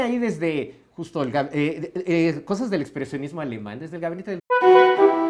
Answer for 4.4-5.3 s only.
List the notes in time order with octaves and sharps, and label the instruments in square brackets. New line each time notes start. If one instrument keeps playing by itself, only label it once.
[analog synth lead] B4
[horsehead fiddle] F#4
[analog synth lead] B4
[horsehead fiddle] E4 [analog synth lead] G4